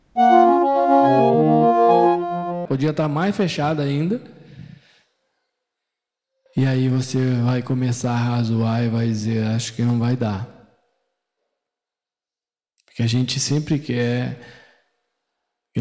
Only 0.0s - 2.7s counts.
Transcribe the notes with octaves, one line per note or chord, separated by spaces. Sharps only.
A#3 F#5
F4
C#4
C#4
F4
C#4
C3 G#5
A#3
D#3
A#3
F4
A#3
F3 G#5
F4
F4
F3
F3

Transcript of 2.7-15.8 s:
podia estar mais fechada ainda. E aí você vai começar a razoar e vai dizer: acho que não vai dar. Porque a gente sempre quer, que